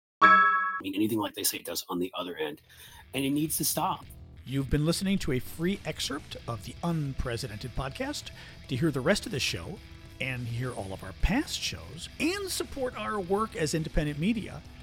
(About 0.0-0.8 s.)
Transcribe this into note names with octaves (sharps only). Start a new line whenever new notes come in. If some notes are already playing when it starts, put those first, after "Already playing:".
C#6 E6 G#6 C#7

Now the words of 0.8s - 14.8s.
mean anything like they say it does on the other end and it needs to stop. You've been listening to a free excerpt of the Unprecedented podcast. To hear the rest of the show and hear all of our past shows and support our work as independent media,